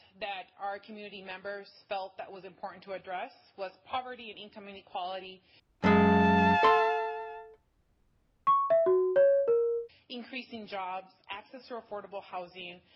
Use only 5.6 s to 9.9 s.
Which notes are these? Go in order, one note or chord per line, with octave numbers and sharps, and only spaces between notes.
F#2 G#3 F5 A5
A4 C6
C#6
E5
F#4
C#5
A#4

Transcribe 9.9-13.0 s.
increasing jobs, access to affordable housing,